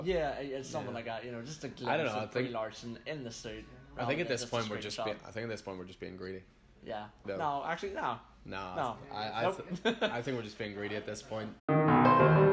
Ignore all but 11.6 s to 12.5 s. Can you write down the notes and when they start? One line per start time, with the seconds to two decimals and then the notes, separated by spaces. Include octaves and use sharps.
11.69 D#3
11.88 B1
12.05 C5
12.19 D#2
12.35 G3